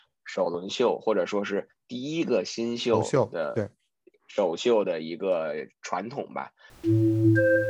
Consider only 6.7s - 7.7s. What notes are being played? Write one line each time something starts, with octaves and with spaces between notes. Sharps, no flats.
A2
C5